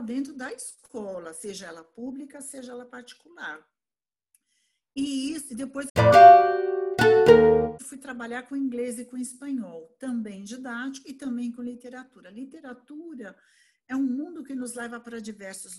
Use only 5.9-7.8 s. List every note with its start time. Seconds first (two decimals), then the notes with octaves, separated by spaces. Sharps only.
5.96 F2 A2 D5
6.12 F#4 G4 F5
6.99 F#4 A4
7.26 D#2 A#4